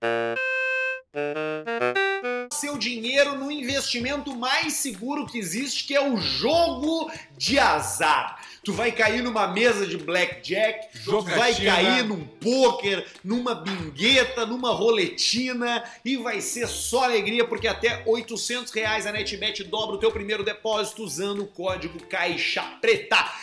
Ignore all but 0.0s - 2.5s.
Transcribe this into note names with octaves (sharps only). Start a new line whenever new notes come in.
A#2
C5
D3
D#3
A#3
B2
G4
B3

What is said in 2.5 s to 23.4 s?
seu dinheiro no investimento mais seguro que existe, que é o jogo de azar. Tu vai cair numa mesa de blackjack, tu vai Jogatina. cair num poker, numa bingueta, numa roletina e vai ser só alegria porque até 800 reais a NetBet dobra o teu primeiro depósito usando o código Caixa Preta.